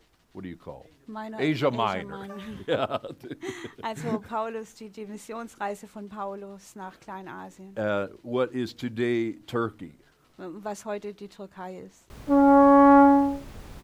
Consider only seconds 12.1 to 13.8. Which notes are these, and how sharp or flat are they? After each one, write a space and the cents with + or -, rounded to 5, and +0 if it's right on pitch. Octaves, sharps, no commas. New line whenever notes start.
C#4 +15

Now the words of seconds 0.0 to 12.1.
what do you call? meiner Asia Minor. Yeah, Also Paulus, die, die Missionsreise von Paulus nach Kleinasien, uh, what is today Turkey, was heute die Türkei ist.